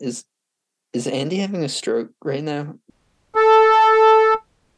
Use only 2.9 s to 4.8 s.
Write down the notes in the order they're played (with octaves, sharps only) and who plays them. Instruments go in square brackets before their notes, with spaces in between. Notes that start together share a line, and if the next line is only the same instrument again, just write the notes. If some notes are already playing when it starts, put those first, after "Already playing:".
[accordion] A4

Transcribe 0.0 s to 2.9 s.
Is is Andy having a stroke right now?